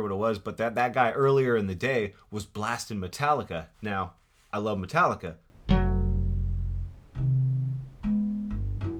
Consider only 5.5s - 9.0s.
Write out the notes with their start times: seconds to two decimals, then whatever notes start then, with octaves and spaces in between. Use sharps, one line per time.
5.69 F1 F#3
7.15 C3 D#3
8.03 G#3 B3
8.50 G1
8.81 F#2 E4